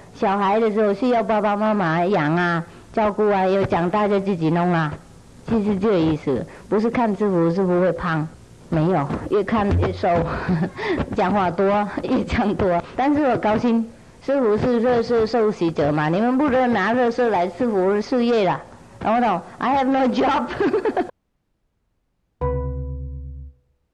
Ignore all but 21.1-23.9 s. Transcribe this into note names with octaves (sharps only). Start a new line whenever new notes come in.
C#2 C3 B4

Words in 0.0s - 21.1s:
小孩的时候需要爸爸妈妈养啊、照顾啊，有长大就自己弄啊。其实这意思，不是看师傅是不会胖，没有，越看越瘦，讲话多越讲多。但是我高兴，师傅是热色受洗者嘛，你们不能拿热色来师傅事业了。懂不懂？I have no job，